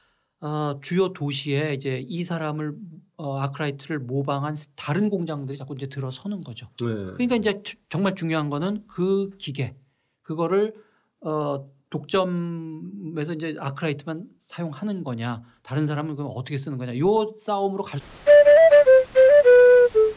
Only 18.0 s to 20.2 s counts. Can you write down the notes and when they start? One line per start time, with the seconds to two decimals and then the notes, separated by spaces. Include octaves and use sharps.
18.27 D5
18.45 D5
18.57 E5
18.71 D5
18.86 C5
19.16 C5
19.29 D5
19.44 B4
19.95 A4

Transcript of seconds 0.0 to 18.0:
어 주요 도시에 이제 이 사람을 어 아크라이트를 모방한 다른 공장들이 자꾸 이제 들어서는 거죠. 네. 그러니까 이제 정말 중요한 거는 그 기계 그거를 어 독점에서 이제 아크라이트만 사용하는 거냐 다른 사람은 그럼 어떻게 쓰는 거냐 요 싸움으로 갈